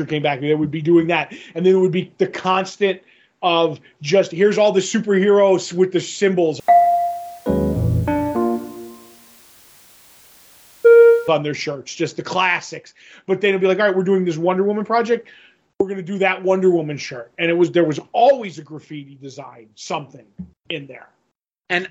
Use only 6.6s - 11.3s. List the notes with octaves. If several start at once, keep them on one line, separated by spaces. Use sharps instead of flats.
F5
D#2 F#3 G#3 C#4 B4
A#1 F2 A#2 E3
D4
A#3 F4
A#4